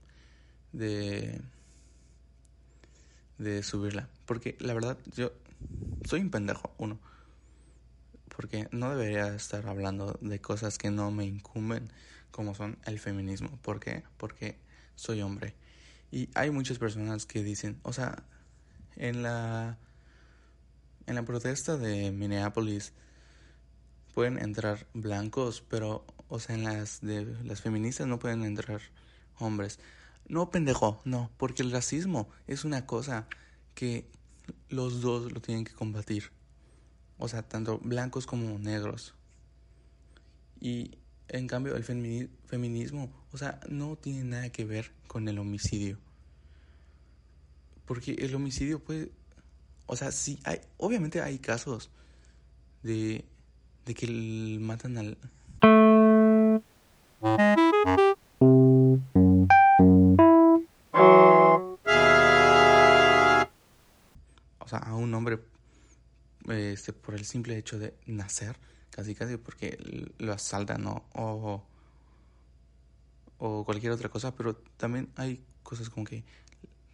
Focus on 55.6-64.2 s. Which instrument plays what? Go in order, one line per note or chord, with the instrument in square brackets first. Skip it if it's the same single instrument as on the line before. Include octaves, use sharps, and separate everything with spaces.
[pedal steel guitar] A3
[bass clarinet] A2
G#3
E4
G#4
F#2
G4
[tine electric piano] C3
F#2
G5
F#2
E4
[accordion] E3 C6 [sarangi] F#3
[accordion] D#2 B2 G#4 E5 F5 F6